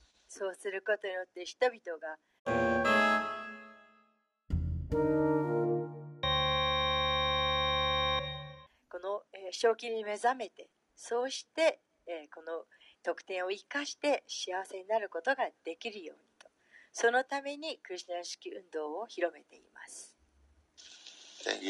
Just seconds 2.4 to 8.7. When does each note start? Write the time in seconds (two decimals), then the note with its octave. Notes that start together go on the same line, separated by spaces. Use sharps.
2.47 E2 A#2 C#5 G5
2.85 A3 D#4 G#4 E6
4.50 F1 E2
4.92 D3 D4 D#4 A#4
5.44 A#2 D#3 F4
6.23 D2 C5 C#5 G5 A#6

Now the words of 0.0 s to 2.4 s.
そうすることによって人々が